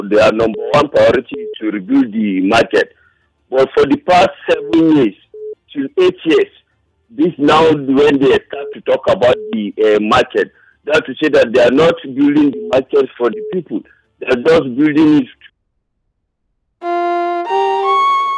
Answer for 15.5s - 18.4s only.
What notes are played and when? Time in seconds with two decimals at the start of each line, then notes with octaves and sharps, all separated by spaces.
16.83 F4
17.46 G4 A#5
17.86 C#6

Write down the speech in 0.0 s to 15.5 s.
their number one priority to rebuild the market. But for the past seven years till eight years, this now when they start to talk about the uh, market, that to say that they are not building the market for the people, they are just building it